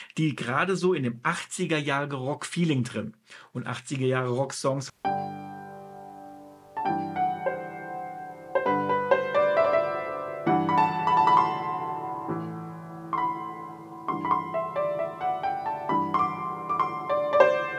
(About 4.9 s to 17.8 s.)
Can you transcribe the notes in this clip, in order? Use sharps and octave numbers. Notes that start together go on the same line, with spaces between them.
G2 D3 G5
A5
G2 E3 G5
F#5
C5
C5
G2 D3 B4
B4
C5
D5
E5
D5
E5
G2 E3 F#5
B5
A5
B5
A5
B5
C6
A2 E3
C6
B5
G2 E3 C6
B5
C6
E5
D5
E5
F#5
G5
A5
G2 E3 B5
C6
D6
D6
C6
D5
D5
C5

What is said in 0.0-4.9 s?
die gerade so in dem 80er Jahre Rock-Feeling drin. Und 80er Jahre Rock-Songs